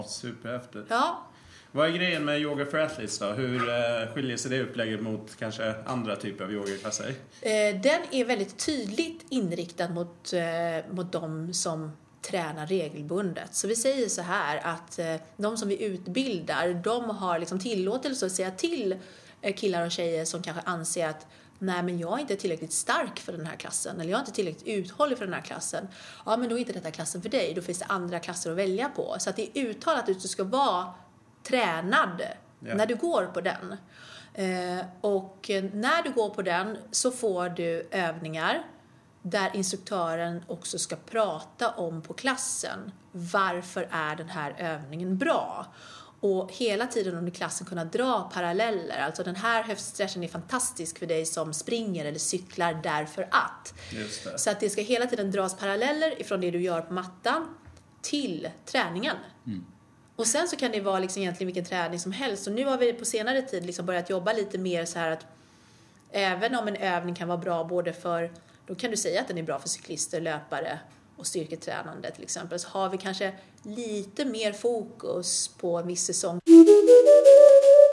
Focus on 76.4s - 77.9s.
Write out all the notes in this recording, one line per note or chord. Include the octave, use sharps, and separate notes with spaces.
E4
G#4
B4
D5
C#5
D5
C#5
C#5
D5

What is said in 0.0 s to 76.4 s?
Superhäftigt. Ja, Vad är grejen med Yoga for Athletes då? Hur eh, skiljer sig det upplägget mot kanske andra typer av yogaklasser? Eh, Den är väldigt tydligt inriktad mot, eh, mot de som tränar regelbundet. Så vi säger så här att eh, de som vi utbildar, de har liksom tillåtelse att säga till eh, killar och tjejer som kanske anser att nej men jag är inte tillräckligt stark för den här klassen eller jag är inte tillräckligt uthållig för den här klassen. Ja men då är inte detta klassen för dig, då finns det andra klasser att välja på. Så att det är uttalat att du ska vara tränad Ja. när du går på den. Eh, och när du går på den så får du övningar där instruktören också ska prata om på klassen varför är den här övningen bra? Och hela tiden under klassen kunna dra paralleller. Alltså den här höftstretchen är fantastisk för dig som springer eller cyklar därför att. Så att det ska hela tiden dras paralleller ifrån det du gör på mattan till träningen. Och sen så kan det vara liksom egentligen vilken träning som helst. Och nu har vi på senare tid liksom börjat jobba lite mer så här att även om en övning kan vara bra både för, då kan du säga att den är bra för cyklister, löpare och styrketränande till exempel, så har vi kanske lite mer fokus på en viss säsong.